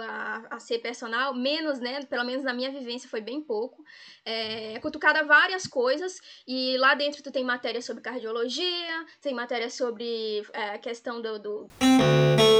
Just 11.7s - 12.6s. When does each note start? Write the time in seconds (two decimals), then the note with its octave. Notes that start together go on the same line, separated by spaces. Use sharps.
11.81 C4
11.99 D2
12.38 A3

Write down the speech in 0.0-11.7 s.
a, a ser personal, menos, né? Pelo menos na minha vivência foi bem pouco. É, é cutucado a várias coisas, e lá dentro tu tem matéria sobre cardiologia, tem matéria sobre é, a questão do, do